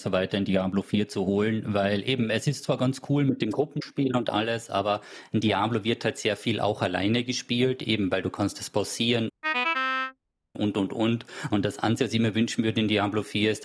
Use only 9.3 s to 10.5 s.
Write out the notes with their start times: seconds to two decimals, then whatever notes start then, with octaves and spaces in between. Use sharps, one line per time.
9.44 D#4
9.55 B3
9.65 E4
9.75 C4